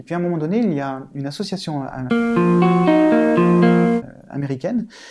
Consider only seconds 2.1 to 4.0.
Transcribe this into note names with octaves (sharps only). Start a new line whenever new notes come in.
A#3
F3
F#4
D#4
A#3
F3
A#3